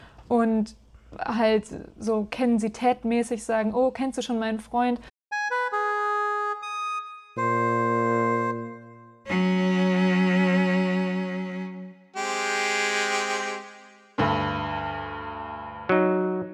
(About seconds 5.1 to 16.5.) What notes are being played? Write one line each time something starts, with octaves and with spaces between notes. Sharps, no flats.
G#5
B4
G#4
D#6
A#2 C5
F#3 C#4
G#3 C4 G4
D2 G2
F#3 D#4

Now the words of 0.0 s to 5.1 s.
und halt so kennen sie mäßig sagen, oh, kennst du schon meinen Freund?